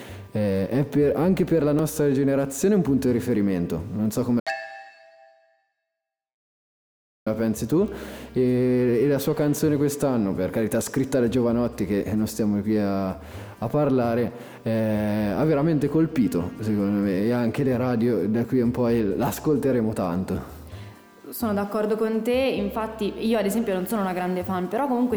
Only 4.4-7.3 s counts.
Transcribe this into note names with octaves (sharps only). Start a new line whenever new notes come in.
E5 G5 G#6 A6 E7